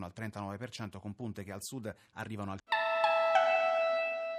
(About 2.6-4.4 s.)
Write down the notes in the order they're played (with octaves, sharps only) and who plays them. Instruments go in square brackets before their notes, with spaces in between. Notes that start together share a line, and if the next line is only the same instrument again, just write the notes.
[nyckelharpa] E5 [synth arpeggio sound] A5
[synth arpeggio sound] G#5
F#5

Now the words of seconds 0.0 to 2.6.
al 39% con punte che che al sud arrivano al